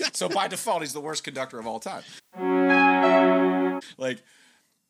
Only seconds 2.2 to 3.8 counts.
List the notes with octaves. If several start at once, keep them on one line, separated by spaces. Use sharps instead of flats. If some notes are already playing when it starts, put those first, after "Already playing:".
F#3 C#4
G#5
E5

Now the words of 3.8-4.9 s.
Like,